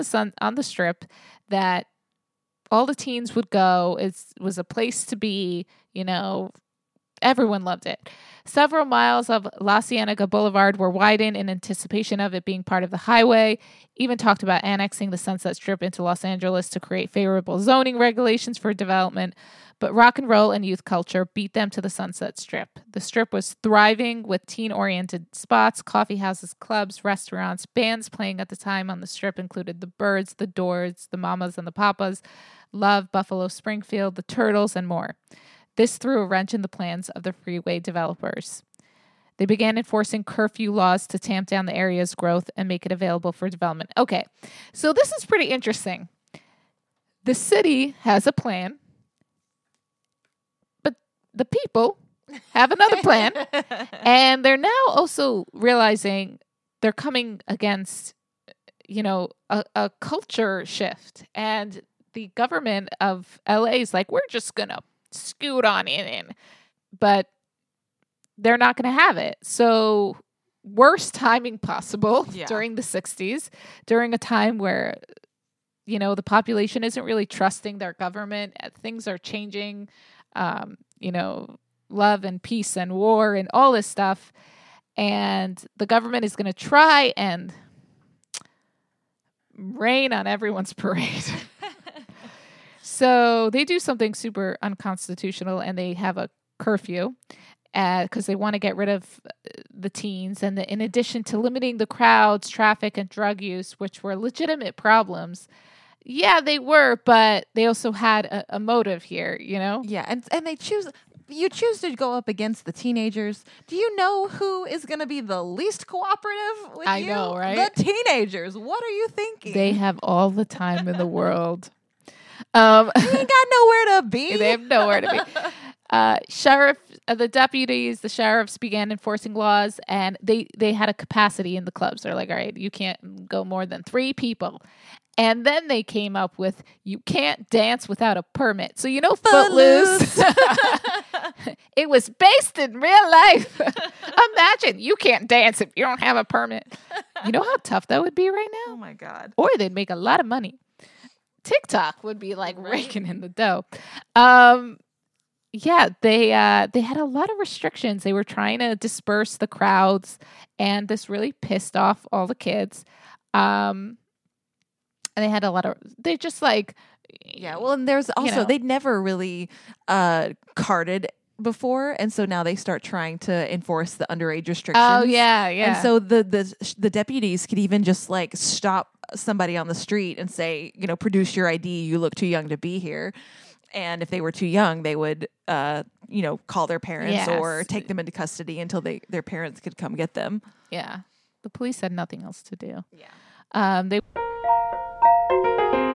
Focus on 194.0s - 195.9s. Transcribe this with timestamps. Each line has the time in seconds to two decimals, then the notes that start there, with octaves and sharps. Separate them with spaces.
194.16 A#4 C5
194.44 F5 A#5
194.73 C5
195.02 F5 A#5
195.30 F#4 C5
195.44 A#4
195.58 G#4 C5
195.62 F#5
195.73 C4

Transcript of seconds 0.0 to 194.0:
sun on the strip that all the teens would go. It was a place to be, you know, everyone loved it. Several miles of La Cienega Boulevard were widened in anticipation of it being part of the highway. Even talked about annexing the Sunset Strip into Los Angeles to create favorable zoning regulations for development. But rock and roll and youth culture beat them to the Sunset Strip. The strip was thriving with teen oriented spots, coffee houses, clubs, restaurants. Bands playing at the time on the strip included the Byrds, the Doors, the Mamas and the Papas, Love, Buffalo Springfield, the Turtles, and more. This threw a wrench in the plans of the freeway developers. They began enforcing curfew laws to tamp down the area's growth and make it available for development. Okay, so this is pretty interesting. The city has a plan, but the people have another plan. and they're now also realizing they're coming against, you know, a, a culture shift. And the government of LA is like, we're just going to scoot on in, in. But they're not going to have it. So, worst timing possible Yeah. during the 60s, during a time where, you know, the population isn't really trusting their government. uh, Things are changing, um, you know, love and peace and war and all this stuff. And the government is going to try and rain on everyone's parade. So they do something super unconstitutional and they have a curfew because they want to get rid of uh, the teens. And the, in addition to limiting the crowds, traffic, and drug use, which were legitimate problems, yeah, they were, but they also had a, a motive here, you know? Yeah, and and they choose you choose to go up against the teenagers. Do you know who is going to be the least cooperative with I you? know, right? The teenagers. What are you thinking? They have all the time in the world. Um, They ain't got nowhere to be. they have nowhere to be. Uh, sheriff, uh, the deputies, the sheriffs began enforcing laws, and they they had a capacity in the clubs. They're like, all right, you can't go more than three people. And then they came up with you can't dance without a permit. So you know Footloose. it was based in real life. Imagine you can't dance if you don't have a permit. You know how tough that would be right now? oh my god. or they'd make a lot of money. TikTok would be like Right. raking in the dough. Um, yeah, they uh, they had a lot of restrictions. They were trying to disperse the crowds, and this really pissed off all the kids. Um, and they had a lot of they just like Yeah, well, and there's also know. they'd never really uh carded before, and so now they start trying to enforce the underage restrictions. oh yeah yeah And so the the the deputies could even just like stop somebody on the street and say, you know, produce your ID. You look too young to be here. And if they were too young, they would, uh, you know, call their parents or take them into custody until they their parents could come get them. yeah. The police had nothing else to do. Yeah. Um, they